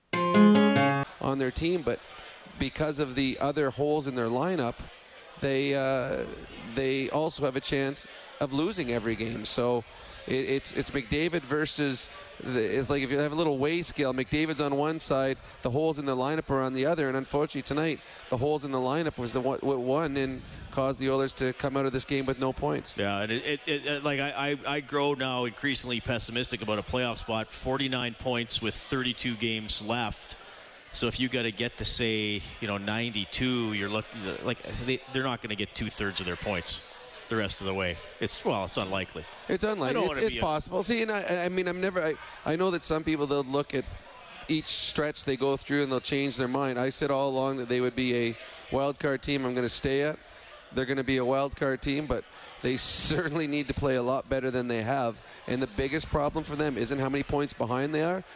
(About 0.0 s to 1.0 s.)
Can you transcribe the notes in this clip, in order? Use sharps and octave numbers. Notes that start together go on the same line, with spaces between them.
F3
G#3
C#4
C#3